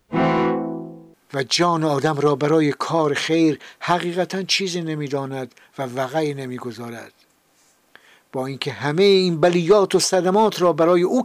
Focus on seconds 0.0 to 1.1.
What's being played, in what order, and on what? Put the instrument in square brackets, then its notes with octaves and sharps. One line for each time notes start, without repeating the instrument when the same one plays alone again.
[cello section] E3 A3 C4 F#4